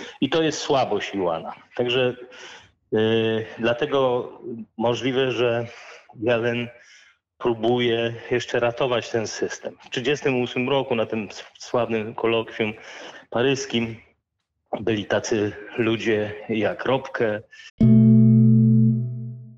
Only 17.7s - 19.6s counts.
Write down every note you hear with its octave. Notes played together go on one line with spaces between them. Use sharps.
B2 A3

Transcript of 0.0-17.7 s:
I to jest słabość Iłana. Także dlatego możliwe, że Jelen próbuje jeszcze ratować ten system. W 1938 roku na tym sławnym kolokwium paryskim byli tacy ludzie jak Robke,